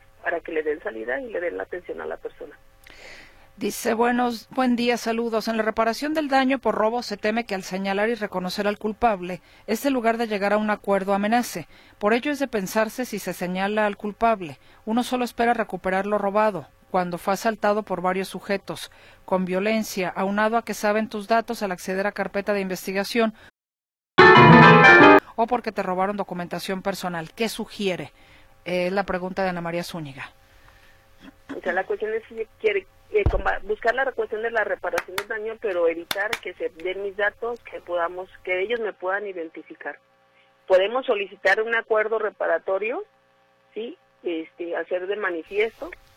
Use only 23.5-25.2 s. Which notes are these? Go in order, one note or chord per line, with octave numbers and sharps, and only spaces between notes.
F#4 G#4 A4
D2 B2 A#3 F4 B5
E3 A#3 B3 A4 B4
G#4 A4 B4 C5 D5
F4 A#4 C5 D5 G5
D4 G4 G#4 B4 D#5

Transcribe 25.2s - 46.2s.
o porque te robaron documentación personal. ¿Qué sugiere? Es la pregunta de Ana María Zúñiga. O sea, la cuestión es si quiere eh, buscar la cuestión de la reparación del daño, pero evitar que se den mis datos, que podamos, que ellos me puedan identificar. Podemos solicitar un acuerdo reparatorio, sí, este, hacer de manifiesto